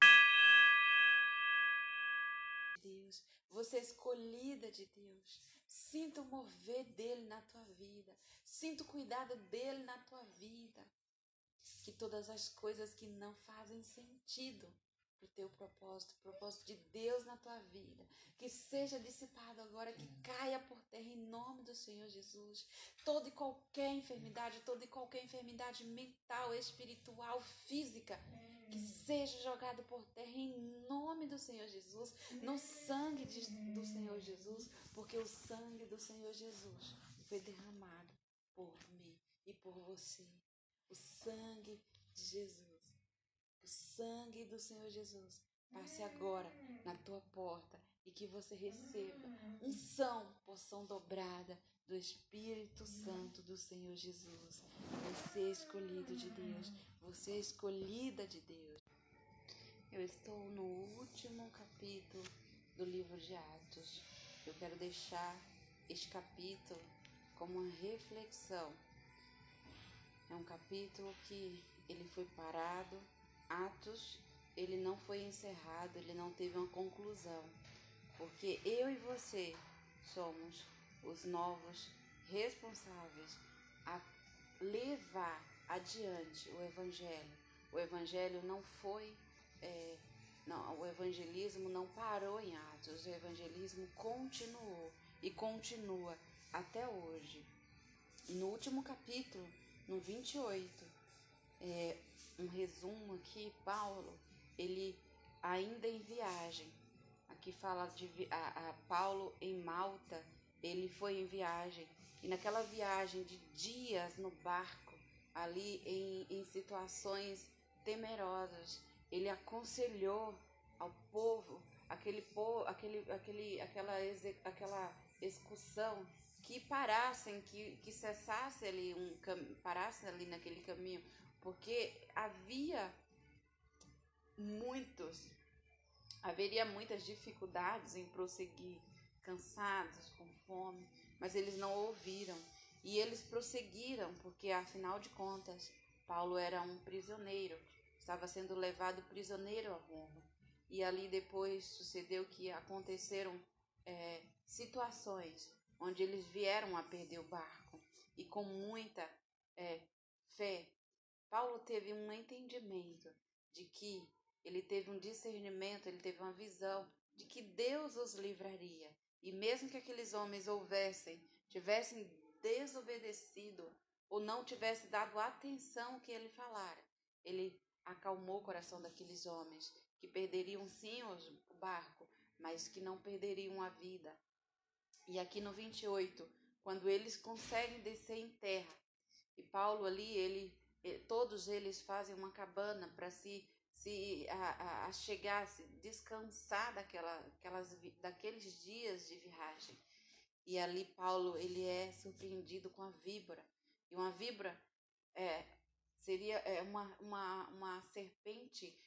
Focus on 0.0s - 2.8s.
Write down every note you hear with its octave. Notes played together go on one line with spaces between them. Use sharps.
D6 G#6 B6 D#7 E7 G7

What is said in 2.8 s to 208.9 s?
Deus, você é escolhida de Deus. Sinta o mover dele na tua vida, sinta o cuidado dele na tua vida. Que todas as coisas que não fazem sentido para o teu propósito, o propósito de Deus na tua vida. Que seja dissipado agora, que caia por terra em nome do Senhor Jesus. Toda e qualquer enfermidade, toda e qualquer enfermidade mental, espiritual, física, que seja jogado por terra em nome do Senhor Jesus, no sangue de, do Senhor Jesus, porque o sangue do Senhor Jesus foi derramado por mim e por você. O sangue de Jesus o sangue do Senhor Jesus passe agora na tua porta e que você receba unção, poção dobrada do Espírito Santo do Senhor Jesus. Você é escolhido de Deus, você é escolhida de Deus. Eu estou no último capítulo do livro de Atos. Eu quero deixar este capítulo como uma reflexão. É um capítulo que ele foi parado Atos, ele não foi encerrado, ele não teve uma conclusão, porque eu e você somos os novos responsáveis a levar adiante o evangelho. O evangelho não foi, é, não, o evangelismo não parou em Atos, o evangelismo continuou e continua até hoje. No último capítulo, no 28, é, um resumo aqui, Paulo, ele ainda em viagem. Aqui fala de a, a Paulo em Malta, ele foi em viagem. E naquela viagem de dias no barco, ali em, em situações temerosas, ele aconselhou ao povo, aquele povo, aquele, aquele, aquela, aquela excursão, que parassem, que, que cessasse ali um parasse ali naquele caminho porque havia muitos, haveria muitas dificuldades em prosseguir, cansados, com fome, mas eles não ouviram e eles prosseguiram, porque afinal de contas, Paulo era um prisioneiro, estava sendo levado prisioneiro a Roma. E ali depois sucedeu que aconteceram é, situações onde eles vieram a perder o barco e com muita é, fé Paulo teve um entendimento de que ele teve um discernimento, ele teve uma visão de que Deus os livraria. E mesmo que aqueles homens houvessem, tivessem desobedecido ou não tivesse dado atenção ao que ele falara, ele acalmou o coração daqueles homens que perderiam sim o barco, mas que não perderiam a vida. E aqui no 28, quando eles conseguem descer em terra, e Paulo ali, ele, todos eles fazem uma cabana para se se a, a, chegar, se descansar daquela, aquelas, daqueles dias de viagem. E ali Paulo ele é surpreendido com a víbora. E uma víbora é, seria é, uma, uma, uma serpente